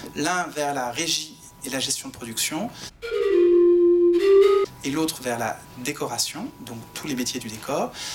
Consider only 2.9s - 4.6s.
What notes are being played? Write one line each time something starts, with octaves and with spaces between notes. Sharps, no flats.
A#4
G#4
G4
F4
F4
G4
G#4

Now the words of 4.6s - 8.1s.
et l'autre vers la décoration, donc tous les métiers du décor,